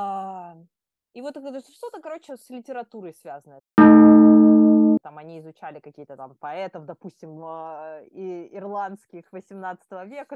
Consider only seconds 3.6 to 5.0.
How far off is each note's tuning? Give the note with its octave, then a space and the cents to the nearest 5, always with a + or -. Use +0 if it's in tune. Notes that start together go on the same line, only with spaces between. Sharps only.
A3 +0 D#4 +0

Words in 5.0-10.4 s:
Там они изучали какие-то там поэтов, допустим, а, и ирландских 18 века.